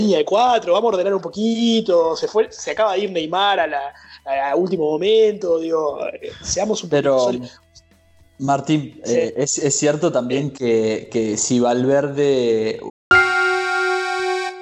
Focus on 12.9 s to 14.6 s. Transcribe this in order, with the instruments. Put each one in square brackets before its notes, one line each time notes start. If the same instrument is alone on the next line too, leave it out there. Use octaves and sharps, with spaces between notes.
[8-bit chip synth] F#4 G5 [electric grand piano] F6 C7